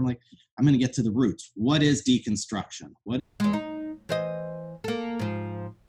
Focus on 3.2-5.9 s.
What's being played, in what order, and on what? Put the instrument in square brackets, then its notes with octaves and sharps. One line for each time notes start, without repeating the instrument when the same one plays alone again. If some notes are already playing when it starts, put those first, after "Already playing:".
[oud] E2 G#3
D#4
E3 C5 D#5
A#3 A4
G#2 F3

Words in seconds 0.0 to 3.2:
I'm like, I'm going to get to the roots. What is deconstruction? What